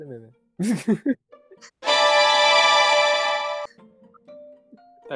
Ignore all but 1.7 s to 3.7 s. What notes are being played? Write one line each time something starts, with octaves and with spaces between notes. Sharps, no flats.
D5 E5 G#5 A5 B5 D6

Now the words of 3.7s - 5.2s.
Está